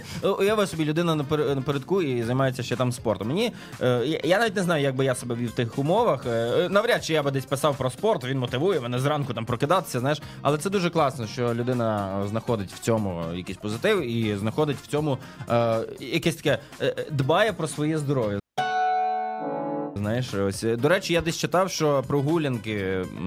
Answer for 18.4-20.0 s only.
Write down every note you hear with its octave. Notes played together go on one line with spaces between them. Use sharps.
A3 F#5
D3 E3 C#4